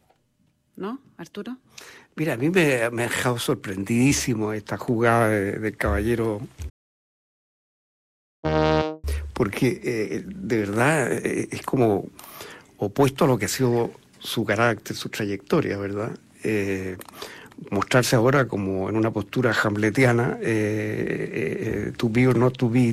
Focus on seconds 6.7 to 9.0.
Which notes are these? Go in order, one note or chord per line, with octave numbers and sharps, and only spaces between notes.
D#2 D#3